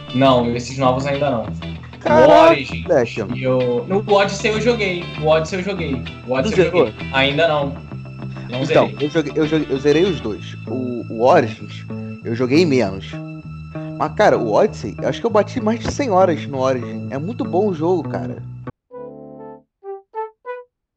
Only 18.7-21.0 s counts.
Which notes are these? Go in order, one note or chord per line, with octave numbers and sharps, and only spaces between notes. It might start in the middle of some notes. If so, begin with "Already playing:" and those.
D2 D3 A3 C4 B4
A4
G4
A4
B4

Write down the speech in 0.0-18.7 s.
Não, esses novos ainda não. o Caraca, Origin. moleque. E eu... No Odyssey eu joguei. O Odyssey eu joguei. O Odyssey eu joguei. Ainda não. Não Então, zerei. eu, joguei, eu, joguei- eu zerei os dois. O, o Origins, eu joguei menos. Mas, cara, o Odyssey, eu acho que eu bati mais de 100 horas no Origin. É muito bom o jogo, cara.